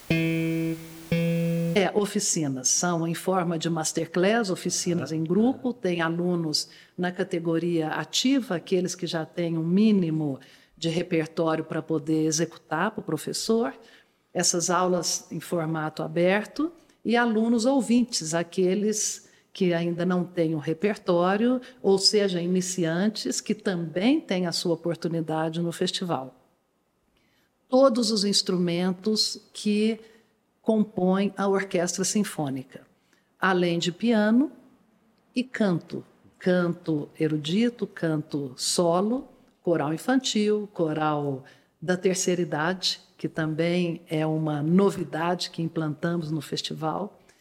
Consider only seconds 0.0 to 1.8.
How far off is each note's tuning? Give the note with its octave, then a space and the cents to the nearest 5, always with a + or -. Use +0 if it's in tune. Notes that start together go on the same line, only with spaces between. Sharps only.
E3 -15
E3 +30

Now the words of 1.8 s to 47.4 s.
É, oficinas. São em forma de masterclass, oficinas ah, em grupo. Tem alunos na categoria ativa, aqueles que já têm um mínimo de repertório para poder executar para o professor, essas aulas em formato aberto, e alunos ouvintes, aqueles que ainda não têm o repertório, ou seja, iniciantes que também têm a sua oportunidade no festival. Todos os instrumentos que compõem a orquestra sinfônica, além de piano e canto, canto erudito, canto solo coral infantil, coral da terceira idade, que também é uma novidade que implantamos no festival,